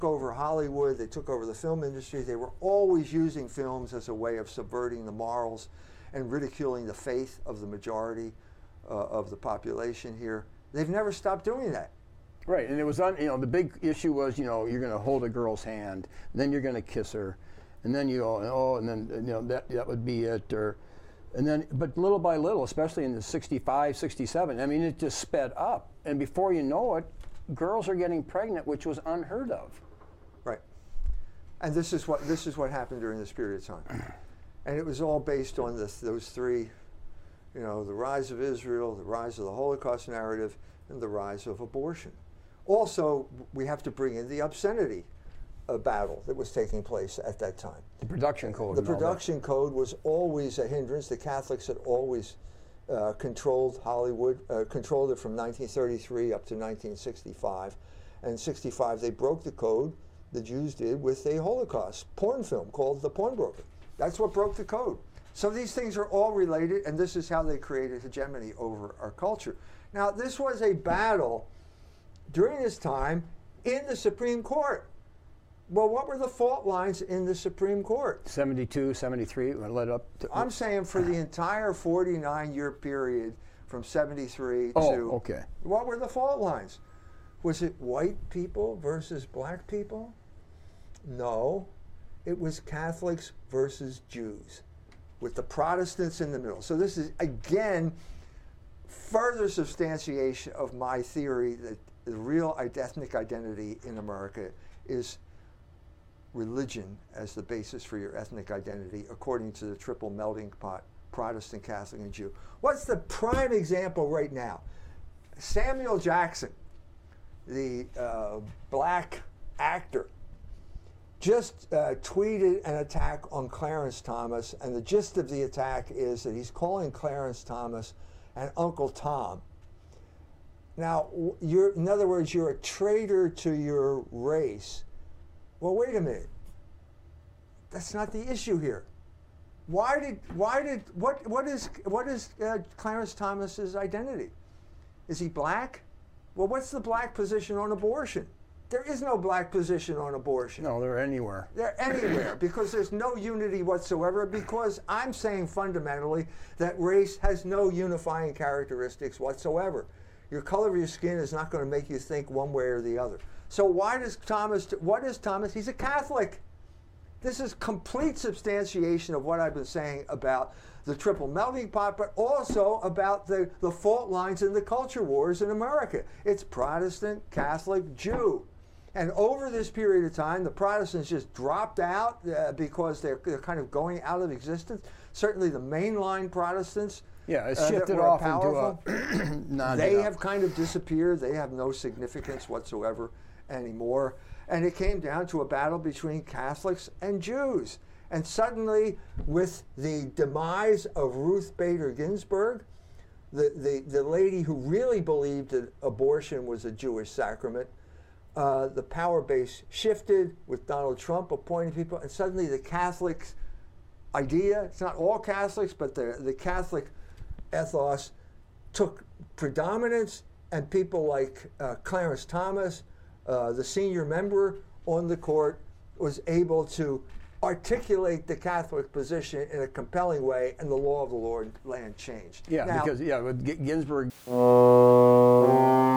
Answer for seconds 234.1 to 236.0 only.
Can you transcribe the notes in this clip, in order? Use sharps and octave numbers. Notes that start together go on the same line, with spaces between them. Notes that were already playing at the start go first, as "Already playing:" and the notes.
B2
C3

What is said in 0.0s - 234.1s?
over Hollywood, they took over the film industry. They were always using films as a way of subverting the morals and ridiculing the faith of the majority uh, of the population here. They've never stopped doing that. Right, and it was on. You know, the big issue was, you know, you're going to hold a girl's hand, then you're going to kiss her, and then you go, oh, and then you know that that would be it, or, and then, but little by little, especially in the 65, 67, I mean, it just sped up, and before you know it, girls are getting pregnant, which was unheard of. Right. And this is what this is what happened during this period of time. And it was all based on this, those three, you know, the rise of Israel, the rise of the Holocaust narrative, and the rise of abortion. Also, we have to bring in the obscenity uh, battle that was taking place at that time. The production code. The and all that. production code was always a hindrance. The Catholics had always uh, controlled Hollywood, uh, controlled it from 1933 up to 1965. And 65, they broke the code, the Jews did, with a Holocaust porn film called The Pawnbroker. That's what broke the code. So these things are all related, and this is how they created hegemony over our culture. Now, this was a battle during this time in the Supreme Court. Well, what were the fault lines in the Supreme Court? 72, 73, led up to. I'm saying for the entire 49 year period from 73 oh, to. okay. What were the fault lines? Was it white people versus black people? No. It was Catholics versus Jews, with the Protestants in the middle. So this is, again, further substantiation of my theory that the real ethnic identity in America is religion as the basis for your ethnic identity, according to the triple melting pot Protestant, Catholic, and Jew. What's the prime example right now? Samuel Jackson, the uh, black actor, just uh, tweeted an attack on Clarence Thomas, and the gist of the attack is that he's calling Clarence Thomas an Uncle Tom. Now, you're, in other words, you're a traitor to your race. Well, wait a minute. That's not the issue here. Why did why did what what is what is uh, Clarence Thomas's identity? Is he black? Well, what's the black position on abortion? There is no black position on abortion. No, they're anywhere. They're anywhere because there's no unity whatsoever. Because I'm saying fundamentally that race has no unifying characteristics whatsoever. Your color of your skin is not going to make you think one way or the other. So why does Thomas? What is Thomas? He's a Catholic. This is complete substantiation of what I've been saying about the triple melting pot, but also about the, the fault lines in the culture wars in America. It's Protestant, Catholic, Jew. And over this period of time, the Protestants just dropped out uh, because they're, they're kind of going out of existence. Certainly, the mainline Protestants Yeah, it's uh, shifted off powerful, into a they have kind of disappeared. They have no significance whatsoever anymore. And it came down to a battle between Catholics and Jews. And suddenly, with the demise of Ruth Bader Ginsburg, the, the, the lady who really believed that abortion was a Jewish sacrament, uh, the power base shifted with Donald Trump appointing people, and suddenly the Catholics idea, it's not all Catholics, but the, the Catholic ethos took predominance, and people like uh, Clarence Thomas, uh, the senior member on the court, was able to articulate the Catholic position in a compelling way, and the law of the Lord land changed. Yeah, Now- because yeah, with Ginsburg